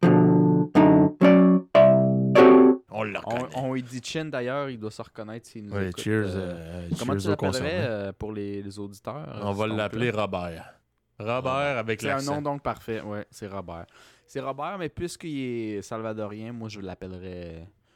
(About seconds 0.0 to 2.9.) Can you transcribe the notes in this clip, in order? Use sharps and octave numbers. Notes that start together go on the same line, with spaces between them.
B2 D3 F3
F#2 D3 D#4
F#3 C#4 D5
C2 D5 E5 C6
C4 F#4 G4 A4 C#5 D5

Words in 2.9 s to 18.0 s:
On le On, reconnaît. on lui dit Chin d'ailleurs, il doit se reconnaître s'il nous Ouais, écoute. cheers. Euh, euh, comment cheers tu l'appellerais euh, pour les, les auditeurs? On va l'appeler? Robert. Robert avec C'est un l'accent. nom donc parfait, ouais, c'est Robert. C'est Robert, mais puisqu'il est salvadorien, moi je l'appellerais